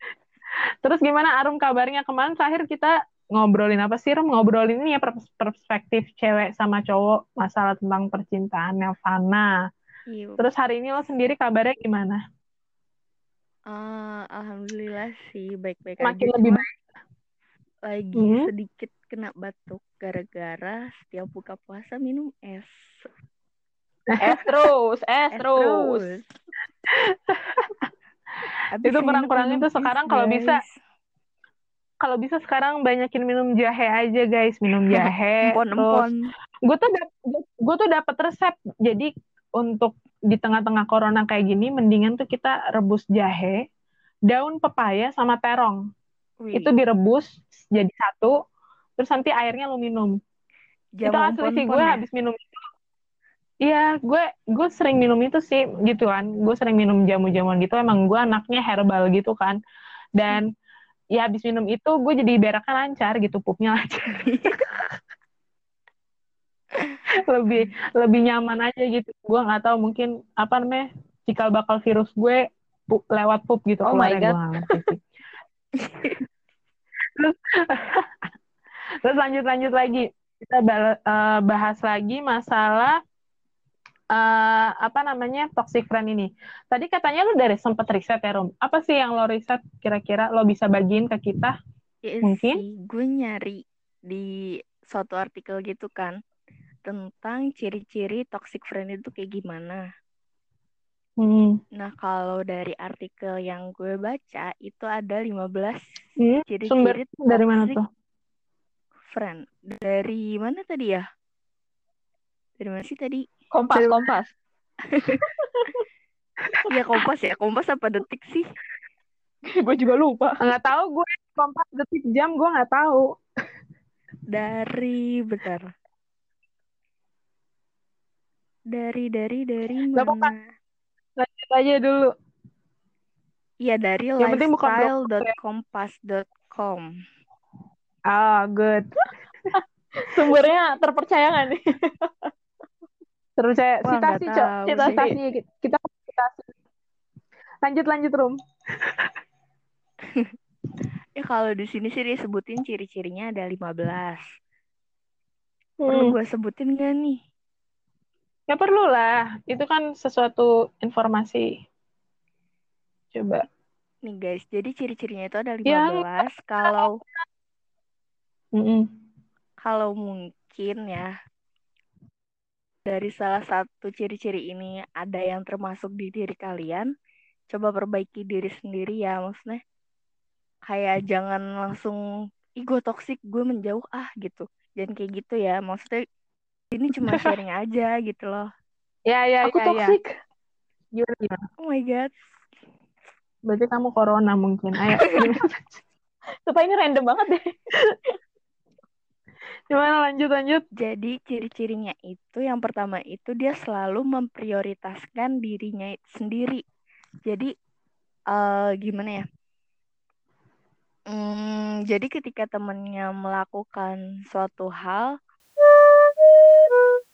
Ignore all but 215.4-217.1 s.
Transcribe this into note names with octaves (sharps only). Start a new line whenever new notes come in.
D5
D#5
B4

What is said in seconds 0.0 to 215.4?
Terus gimana Arum kabarnya kemarin terakhir kita ngobrolin apa sih Rum? Ngobrolin ini ya pers- perspektif cewek sama cowok masalah tentang percintaan Nelvana. Iya. Terus hari ini lo sendiri kabarnya gimana? Eh, alhamdulillah sih baik-baik Makin aja. lebih Cuma baik. lagi Hmm. sedikit kena batuk gara-gara setiap buka puasa minum es. Es terus, es Es terus. Itu kurang-kurangin tuh sekarang kalau bisa kalau bisa sekarang banyakin minum jahe aja guys, minum jahe. terus Empon-empon. gue tuh gue tuh dapat resep. Jadi untuk di tengah-tengah corona kayak gini mendingan tuh kita rebus jahe, daun pepaya sama terong. Wih, Itu direbus jadi satu, terus nanti airnya lu minum. itu jamu asli sih gue ya? habis minum itu. Iya, gue gue sering minum itu sih gitu kan. Gue sering minum jamu-jamuan gitu. Emang gue anaknya herbal gitu kan. Dan ya habis minum itu gue jadi beraknya lancar gitu, pupnya lancar. lebih lebih nyaman aja gitu. Gue nggak tahu mungkin apa namanya cikal bakal virus gue pu- lewat pup gitu Oh my God. sih. terus, terus lanjut lanjut lagi kita eh, bahas lagi masalah eh, apa namanya toxic friend ini. Tadi katanya lu dari sempet riset ya Rum. Apa sih yang lo riset kira-kira lo bisa bagiin ke kita? Iya Mungkin. gue nyari di suatu artikel gitu kan tentang ciri-ciri toxic friend itu kayak gimana. Hmm. Nah, kalau dari artikel yang gue baca itu ada 15 Hmm, Sumber ciri-ciri dari mana tuh? friend. Dari mana tadi ya? Dari mana sih tadi? Kompas, kompas. Ya Kompas ya, Kompas apa detik sih? Gue juga lupa. Nggak tahu gue kompas detik jam gue nggak tahu. Dari bentar. Dari dari dari apa-apa. mana? Lanjut aja dulu. Iya dari lifestyle.kompas.com. Ah, good. Sumbernya terpercaya nggak nih? Terus saya Wah, citasi, Cok. Citasi. Kita citasi. Lanjut, lanjut, Rum. Ya kalau di sini sih disebutin ciri-cirinya ada 15. Perlu Hmm. gue sebutin gak nih? Ya perlu lah. Itu kan sesuatu informasi. Coba. Nih guys, jadi ciri-cirinya itu ada 15. Yang- Kalau Mm-mm. kalau mungkin ya dari salah satu ciri-ciri ini ada yang termasuk di diri kalian, coba perbaiki diri sendiri ya maksudnya. Kayak jangan langsung ih gue toksik, gue menjauh ah gitu. Jangan kayak gitu ya. Maksudnya ini cuma sharing aja gitu loh. Ya, ya, Aku ya, ya. toksik. Gimana, gimana? Oh my god. Berarti kamu corona mungkin. Ayo. Sumpah ini random banget deh. Gimana lanjut, lanjut. Jadi ciri-cirinya itu yang pertama itu dia selalu memprioritaskan dirinya sendiri. Jadi eh gimana ya? Hmm, jadi ketika temennya melakukan suatu hal,